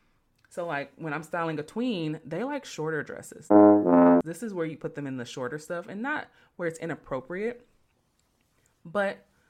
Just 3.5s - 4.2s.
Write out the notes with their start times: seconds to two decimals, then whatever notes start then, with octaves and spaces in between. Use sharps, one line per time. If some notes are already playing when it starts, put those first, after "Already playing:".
Already playing: G#2
3.83 F2